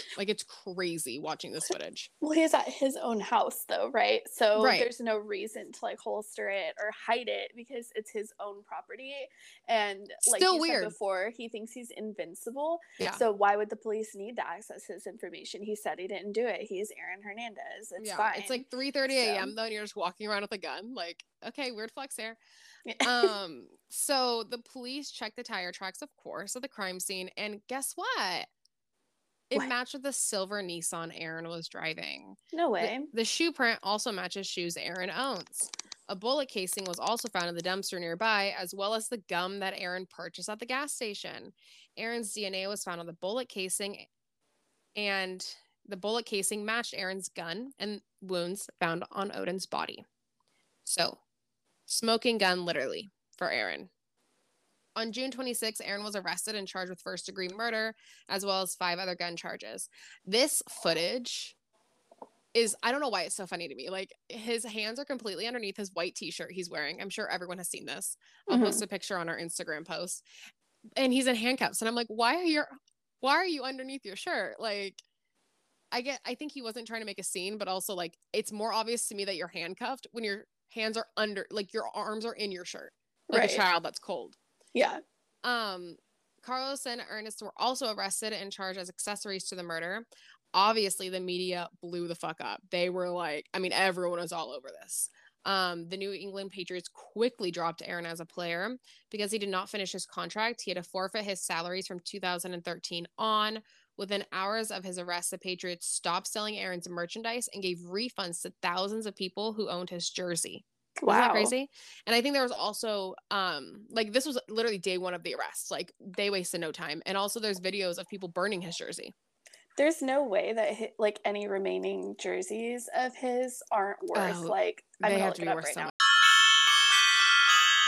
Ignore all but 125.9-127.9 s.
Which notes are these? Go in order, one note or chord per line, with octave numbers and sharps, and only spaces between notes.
C#6 E6 F6 G#6 A6
F#6 A6 C#7 E7 F#7 G7
D6 C#7 E7 G7
D6 F#6 G6 B6 D#7
F6
D#6 G#6 F#7 G7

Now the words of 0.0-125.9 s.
Like it's crazy watching this footage. Well, he's at his own house though, right? So right. there's no reason to like holster it or hide it because it's his own property. And like Still weird. before, he thinks he's invincible. Yeah. So why would the police need to access his information? He said he didn't do it. He's Aaron Hernandez. It's yeah. fine. It's like 3 30 a.m. So. though, and you're just walking around with a gun. Like, okay, weird flex there. um, so the police checked the tire tracks, of course, at the crime scene, and guess what? It what? matched with the silver Nissan Aaron was driving. No way. The, the shoe print also matches shoes Aaron owns. A bullet casing was also found in the dumpster nearby, as well as the gum that Aaron purchased at the gas station. Aaron's DNA was found on the bullet casing, and the bullet casing matched Aaron's gun and wounds found on Odin's body. So, smoking gun literally for Aaron. On June 26, Aaron was arrested and charged with first degree murder, as well as five other gun charges. This footage is, I don't know why it's so funny to me. Like his hands are completely underneath his white t shirt he's wearing. I'm sure everyone has seen this. I'll mm-hmm. post a picture on our Instagram post. And he's in handcuffs. And I'm like, why are you, why are you underneath your shirt? Like, I get, I think he wasn't trying to make a scene, but also like it's more obvious to me that you're handcuffed when your hands are under, like your arms are in your shirt, like right. a child that's cold. Yeah. Um, Carlos and Ernest were also arrested and charged as accessories to the murder. Obviously, the media blew the fuck up. They were like, I mean, everyone was all over this. Um, the New England Patriots quickly dropped Aaron as a player because he did not finish his contract. He had to forfeit his salaries from 2013 on. Within hours of his arrest, the Patriots stopped selling Aaron's merchandise and gave refunds to thousands of people who owned his jersey. Wow. Isn't that crazy? And I think there was also um like this was literally day one of the arrest. Like they wasted no time. And also there's videos of people burning his jersey. There's no way that like any remaining jerseys of his aren't worth oh, like I'm they have to be worth right so now.